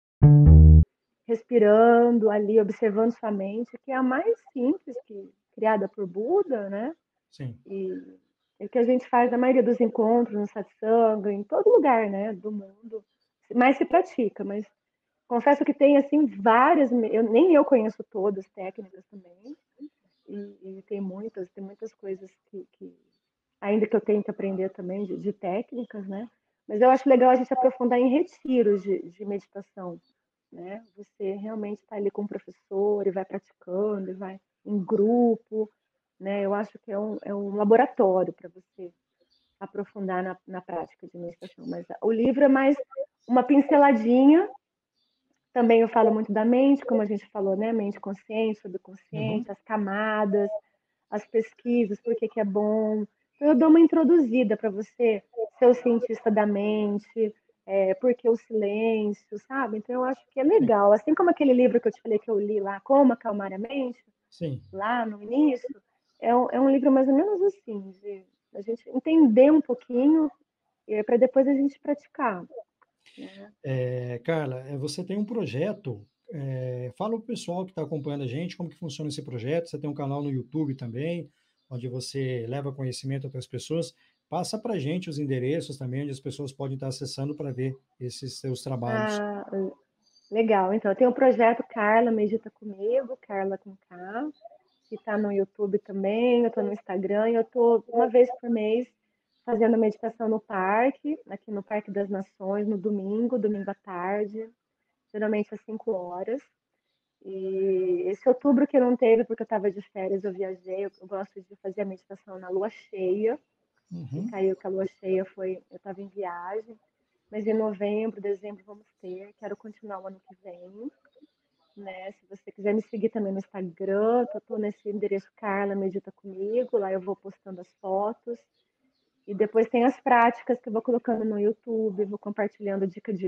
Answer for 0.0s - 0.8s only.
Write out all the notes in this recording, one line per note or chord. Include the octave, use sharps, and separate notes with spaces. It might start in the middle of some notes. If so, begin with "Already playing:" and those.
D3
D#2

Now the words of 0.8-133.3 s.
respirando ali, observando sua mente, que é a mais simples, que criada por Buda, né? Sim. E, o que a gente faz na maioria dos encontros, no satsang, em todo lugar, né, do mundo, mais se pratica, mas confesso que tem, assim, várias, eu, nem eu conheço todas técnicas também, e, e tem muitas, tem muitas coisas que, que, ainda que eu tenho que aprender também de, de, técnicas, né, mas eu acho legal a gente aprofundar em retiros de, de meditação, né, você realmente está ali com o professor e vai praticando, e vai em grupo, né? Eu acho que é um, é um laboratório para você aprofundar na, na prática de meditação. Mas o livro é mais uma pinceladinha. Também eu falo muito da mente, como a gente falou, né? Mente consciente, subconsciente, uhum. as camadas, as pesquisas, por que, que é bom. Então, eu dou uma introduzida para você ser o cientista da mente, é, porque o silêncio, sabe? Então, eu acho que é legal. Assim como aquele livro que eu te falei que eu li lá, Como Acalmar a Mente, Sim. lá no início, é um, é um livro mais ou menos assim, de a gente entender um pouquinho é, para depois a gente praticar. Né? É, Carla, é, você tem um projeto. É, fala para o pessoal que está acompanhando a gente como que funciona esse projeto. Você tem um canal no YouTube também, onde você leva conhecimento para as pessoas. Passa para a gente os endereços também, onde as pessoas podem estar acessando para ver esses seus trabalhos. Ah, legal. Então, tem o projeto Carla Medita Comigo, Carla com K que está no YouTube também, eu estou no Instagram, eu estou uma vez por mês fazendo meditação no parque, aqui no Parque das Nações, no domingo, domingo à tarde, geralmente às 5 horas. E esse outubro que não teve, porque eu estava de férias, eu viajei, eu, gosto de fazer a meditação na lua cheia. Uhum. Caiu que a lua cheia foi, eu estava em viagem, mas em novembro, dezembro vamos ter, quero continuar o ano que vem. Né? Se você quiser me seguir também no Instagram, eu tô nesse endereço Carla Medita Comigo, lá eu vou postando as fotos. E depois tem as práticas que eu vou colocando no YouTube, vou compartilhando dica de